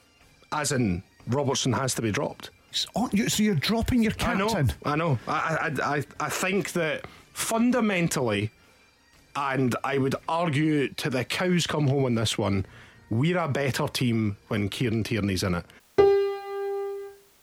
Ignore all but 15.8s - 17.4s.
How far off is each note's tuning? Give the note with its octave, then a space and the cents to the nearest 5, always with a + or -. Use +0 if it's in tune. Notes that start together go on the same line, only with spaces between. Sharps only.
G4 +25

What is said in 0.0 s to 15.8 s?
As in, Robertson has to be dropped. So you- so you're dropping your I know. captain? I know. I, I, I, I think that fundamentally, and I would argue to the cows come home on this one, we're a better team when Kieran Tierney's in it